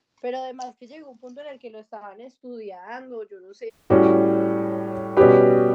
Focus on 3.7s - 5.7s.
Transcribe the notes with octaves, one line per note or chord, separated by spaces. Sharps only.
A2 G3 C#4 F#4
B2 G3 C#4 G4 B4